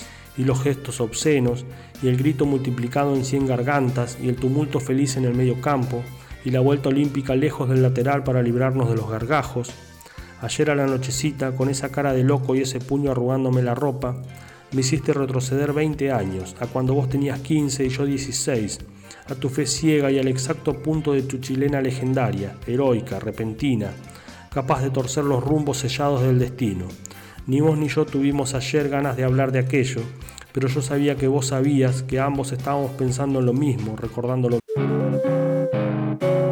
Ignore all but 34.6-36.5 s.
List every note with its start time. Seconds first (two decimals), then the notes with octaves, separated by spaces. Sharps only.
34.69 A4
34.76 C#3 E3 G#3 C#4 F#4 G#4
34.89 A4
35.00 C5
35.12 C5
35.24 D#3 F#3 C#4
35.73 C3 D#3 G#3 D#4 A4
36.21 C#3 E3 C4 F#4 C#5